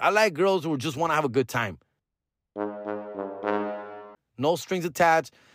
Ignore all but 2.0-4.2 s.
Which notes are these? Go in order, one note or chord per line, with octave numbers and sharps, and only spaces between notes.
G#2
G#2
G2
G#2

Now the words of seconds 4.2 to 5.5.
no strings attached.